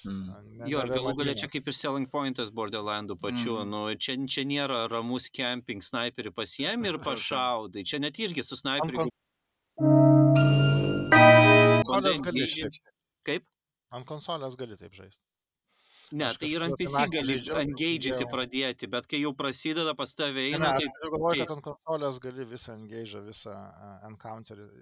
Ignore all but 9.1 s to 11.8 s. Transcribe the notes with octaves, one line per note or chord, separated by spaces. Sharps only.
C#3 D#4 E5
G1 F6
A#2 D#4 E4 D#5 G5 B5
G#4 E5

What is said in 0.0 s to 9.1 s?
Mm. Ne- Jo, ir galų galia čia kaip ir selling pointas Borderlandų pačių, Mhm. nu, čia, čia nėra ramus camping, sniperį pasiemi ir pašaudai, čia net irgi su sniperiu,